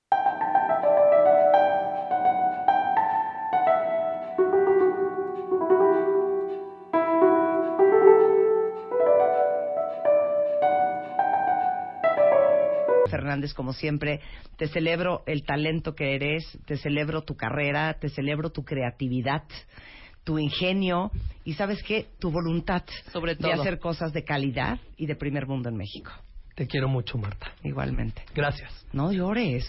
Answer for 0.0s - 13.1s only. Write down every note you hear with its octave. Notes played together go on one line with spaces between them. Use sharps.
G5
G5
A5
G5
E5
D5
D5
E5
F#5
G5
F#5
F#5
G5
A5
F#5
E5
F#4
G4
G4
F#4
F#4
E4
F#4
G4
E4
F#4
G4
A4
G4
A4
B4
E5
D5
F#5
E5
D5
F#5
G5
G5
F#5
E5
D5
C#5
B4